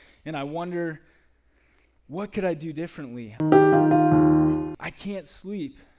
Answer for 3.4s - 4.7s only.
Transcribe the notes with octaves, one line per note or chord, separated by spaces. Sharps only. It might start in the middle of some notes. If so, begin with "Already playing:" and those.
Already playing: D#3
G4
D#3 F4
F4
D#2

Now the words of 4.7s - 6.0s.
I can't sleep.